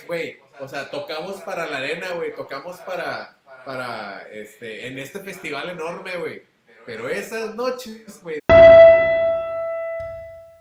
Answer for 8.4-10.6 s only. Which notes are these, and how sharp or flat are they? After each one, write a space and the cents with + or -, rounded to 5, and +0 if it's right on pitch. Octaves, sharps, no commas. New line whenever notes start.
E5 +5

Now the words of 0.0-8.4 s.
güey, o sea, tocamos para la arena, güey, tocamos para, para, este, en este festival enorme, güey, pero esas noches, güey,